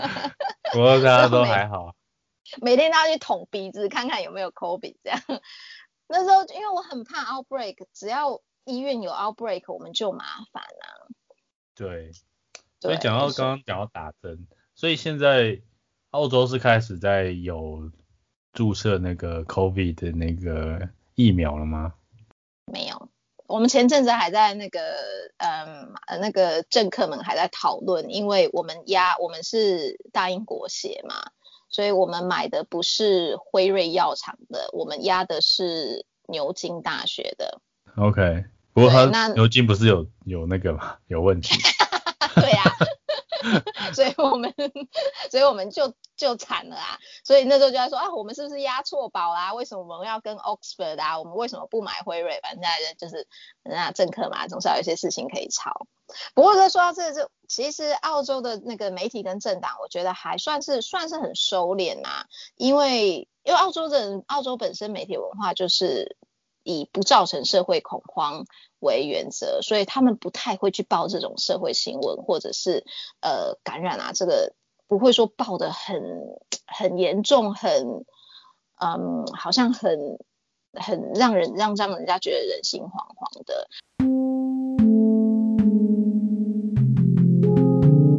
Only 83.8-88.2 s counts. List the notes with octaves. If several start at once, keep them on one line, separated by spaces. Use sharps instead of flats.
C4
A3
G#3
C3
F3
F3
G#4
C4
D3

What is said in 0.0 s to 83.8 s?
不过大家都还好。每天都要去捅鼻子看看有没有 COVID 这样。那时候因为我很怕 outbreak，只要医院有 outbreak，我们就麻烦了。对，所以讲到刚刚讲到打针，所以现在澳洲是开始在有 注射那个 COVID 的那个疫苗了吗？没有，我们前阵子还在那个嗯那个政客们还在讨论，因为我们压我们是大英国血嘛。所以我们买的不是辉瑞药厂的，我们压的是牛津大学的。OK，不过它牛津不是有有那个吗？有问题。对呀。所以我们，所以我们就就惨了啊！所以那时候就在说啊，我们是不是押错宝啦？为什么我们要跟 Oxford 啊？我们为什么不买辉瑞？反正就是人家政客嘛，总是有一些事情可以抄。不过说到这个，就其实澳洲的那个媒体跟政党，我觉得还算是算是很收敛呐，因为因为澳洲的澳洲本身媒体文化就是以不造成社会恐慌。为原则，所以他们不太会去报这种社会新闻，或者是呃感染啊，这个不会说报的很很严重，很嗯，好像很很让人让让人家觉得人心惶惶的。